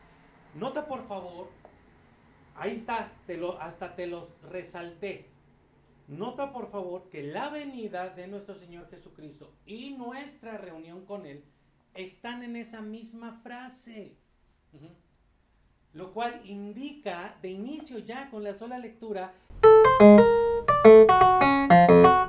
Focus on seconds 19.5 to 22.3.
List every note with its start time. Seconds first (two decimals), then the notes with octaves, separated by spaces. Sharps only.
19.64 A4
19.85 C5
20.00 G#3
20.18 A#4
20.69 D5
20.85 A3
21.09 F#4
21.21 F#4
21.41 C#4
21.70 F3
21.89 F2
22.04 F#4